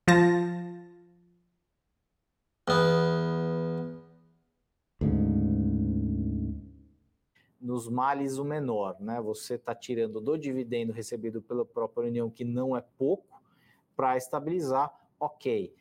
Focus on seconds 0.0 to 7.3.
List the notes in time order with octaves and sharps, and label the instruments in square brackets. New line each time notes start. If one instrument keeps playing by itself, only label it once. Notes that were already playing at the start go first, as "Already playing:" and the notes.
[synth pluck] F3 F4 A5 A#6
[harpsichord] E2 B3
[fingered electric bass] D2 G#2 C#3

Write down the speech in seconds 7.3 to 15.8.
nos males o menor, né? Você está tirando do dividendo recebido pela própria União, que não é pouco, para estabilizar, ok.